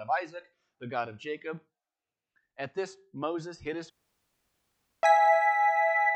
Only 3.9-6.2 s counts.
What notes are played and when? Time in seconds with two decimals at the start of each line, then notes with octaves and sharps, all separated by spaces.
5.03 E5 G#5 B6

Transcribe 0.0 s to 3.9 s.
of Isaac, the God of Jacob. At this, Moses hid his